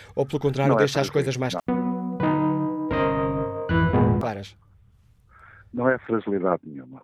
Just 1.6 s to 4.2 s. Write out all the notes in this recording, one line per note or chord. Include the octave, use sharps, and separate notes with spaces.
F#3 B3
D3 F#3 D#4 B4
G1 C3 C#4 A#4 C5 D#5
G#1 F2 E3 B4 F#6
A#2 G#3 B3